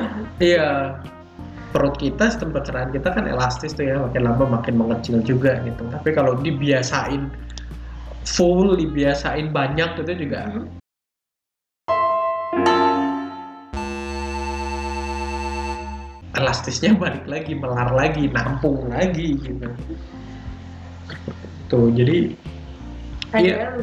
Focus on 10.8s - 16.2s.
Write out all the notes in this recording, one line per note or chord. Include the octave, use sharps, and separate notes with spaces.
E5 C6
F#2 F4
A4
C#2 A5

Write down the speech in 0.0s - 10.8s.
iya perut kita sistem pencernaan kita kan elastis tuh ya makin lama makin mengecil juga gitu. Tapi kalau dibiasain full dibiasain banyak itu juga Hmm.